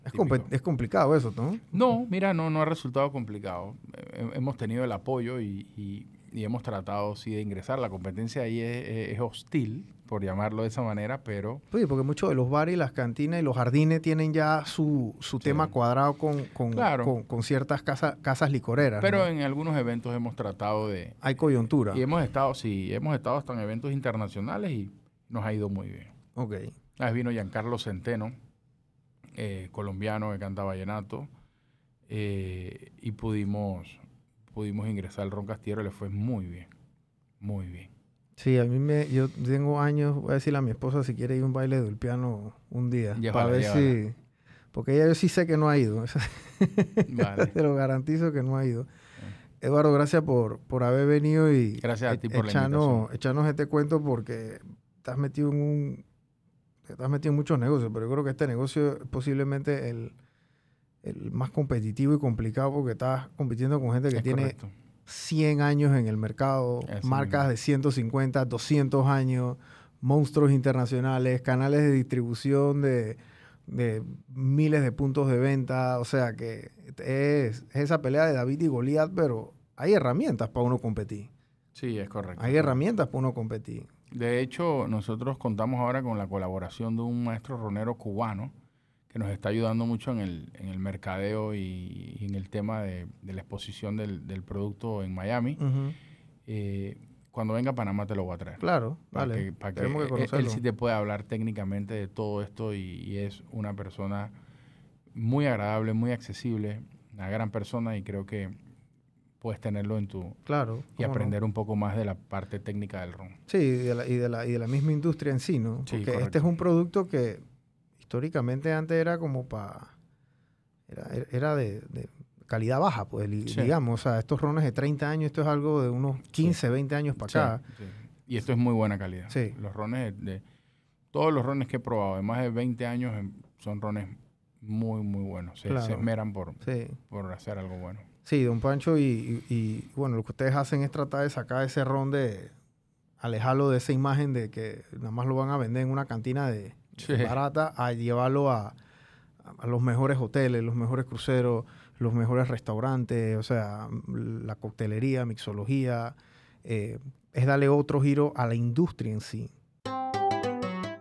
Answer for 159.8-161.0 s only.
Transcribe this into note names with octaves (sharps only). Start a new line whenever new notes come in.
C4
G4
E4
B3
F#3
E4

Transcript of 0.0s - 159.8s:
es, es complicado eso, ¿no? No, mira, no, no ha resultado complicado. Hemos tenido el apoyo y, y- y hemos tratado sí de ingresar. La competencia ahí es- es hostil, por llamarlo de esa manera, pero Sí, porque muchos de los bares y las cantinas y los jardines tienen ya su, su Sí. tema cuadrado con, con, Claro. con- con ciertas casas casas licoreras. pero ¿no? en algunos eventos hemos tratado de... Hay coyuntura. Y hemos estado, sí, hemos estado hasta en eventos internacionales y nos ha ido muy bien. Ok. Vez vino Giancarlo Centeno, eh, colombiano que canta vallenato, eh, y pudimos, pudimos ingresar al Ron Castillero y le fue muy bien, muy bien. Sí, a mí me. Yo tengo años. Voy a decirle a mi esposa si quiere ir a un baile del piano un día. Llévala, para ver llévala. si. Porque ella yo sí sé que no ha ido. Vale. Te lo garantizo que no ha ido. Eduardo, gracias por, por haber venido y Gracias a ti por la echarnos, invitación. echarnos este cuento porque estás metido en un estás metido en muchos negocios, pero yo creo que este negocio es posiblemente el, el más competitivo y complicado porque estás compitiendo con gente que Es tiene correcto. 100 años en el mercado, marcas mismo. de 150, 200 años, monstruos internacionales, canales de distribución de, de miles de puntos de venta. O sea que es, es esa pelea de David y Goliat, pero hay herramientas para uno competir. Sí, es correcto. Hay herramientas para uno competir. De hecho, nosotros contamos ahora con la colaboración de un maestro ronero cubano que nos está ayudando mucho en el, en el mercadeo y, y en el tema de, de la exposición del, del producto en Miami. Eh, cuando venga a Panamá te lo voy a traer. Claro, Para vale. que, para que Tenemos que él- él, conocerlo. sí te puede hablar técnicamente de todo esto y, y es una persona muy agradable, muy accesible, una gran persona y creo que puedes tenerlo en tu Claro. y no. aprender un poco más de la parte técnica del ron. Sí, y de, la, y, de la, y de la misma industria en sí, ¿no? Porque este es un producto que históricamente antes era como para... Era, era de, de calidad baja, pues, Sí. digamos. O sea, estos rones de 30 años, esto es algo de unos 15, 20 años para acá. Sí, sí. Y esto es muy buena calidad. Sí. Los rones, de, de- todos los rones que he probado de más de 20 años em, son rones muy, muy buenos. Se, Claro. se esmeran por, Sí. por hacer algo bueno. Sí, don Pancho, y, y- y, bueno, lo que ustedes hacen es tratar de sacar ese ron de... alejarlo de esa imagen de que nada más lo van a vender en una cantina de, Sí. barata a llevarlo a, a los mejores hoteles, los mejores cruceros, los mejores restaurantes, o sea, la coctelería, mixología, eh, es darle otro giro a la industria en sí.